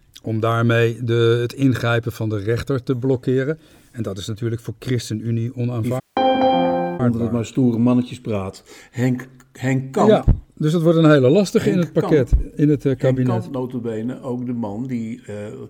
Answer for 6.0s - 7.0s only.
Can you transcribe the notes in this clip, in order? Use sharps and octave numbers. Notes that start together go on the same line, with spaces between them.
C4 G5
C4
G5
F3
G5
F3